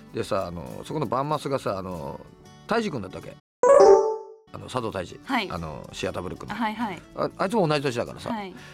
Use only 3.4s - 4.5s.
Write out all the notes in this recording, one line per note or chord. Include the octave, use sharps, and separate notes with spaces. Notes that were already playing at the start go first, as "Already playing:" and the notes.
B4
C#5
D5
G4
A4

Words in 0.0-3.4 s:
でさあのそこのバンマスがさあの大志君だったっけ？